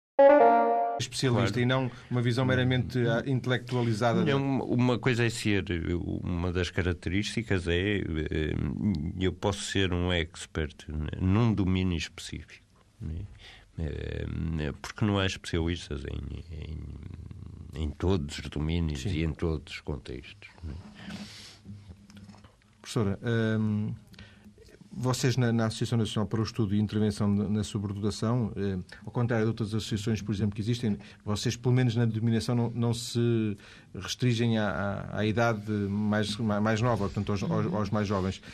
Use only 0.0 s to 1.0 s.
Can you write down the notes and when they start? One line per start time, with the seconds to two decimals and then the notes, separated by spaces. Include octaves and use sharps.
0.19 C#4
0.29 D4
0.40 A#3